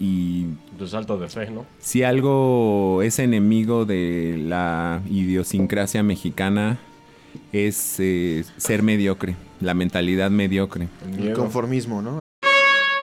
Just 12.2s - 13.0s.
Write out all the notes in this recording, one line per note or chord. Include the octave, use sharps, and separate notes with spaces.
C#5